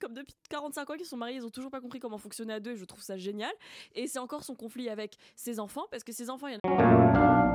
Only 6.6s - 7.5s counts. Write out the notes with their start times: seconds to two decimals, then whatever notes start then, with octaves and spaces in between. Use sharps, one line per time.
6.64 F#3 C#4
6.78 F#2 A#2 A3 A#3
7.14 B1 D4 F5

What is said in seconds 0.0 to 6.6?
comme depuis 45 ans qu'ils sont mariés, ils ont toujours pas compris comment fonctionner à deux et je trouve ça génial. Et c'est encore son conflit avec ses enfants parce que ses enfants, il y en